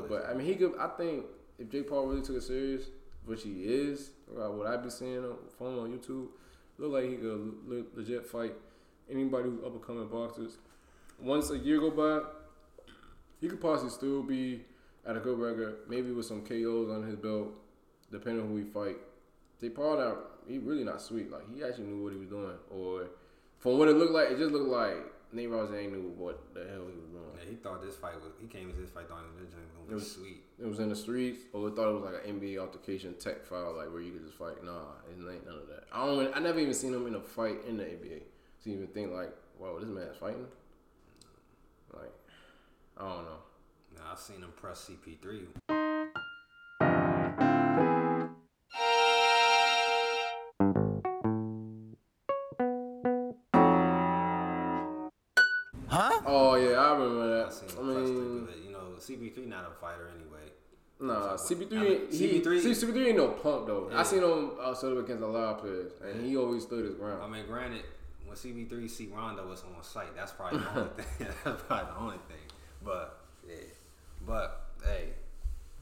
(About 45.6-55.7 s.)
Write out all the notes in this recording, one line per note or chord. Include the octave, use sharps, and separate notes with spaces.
D#4 C6
F6
G1 E2 C3 F3 D#5 F6
A2 D3 C4 F4
E3 B3 C4 G#4
A#4 F5 G5 A#5 E6 F6
G2
G#1
F#4
A2
C#5
B3
B3
F2 F#3 D#4 A5
F#6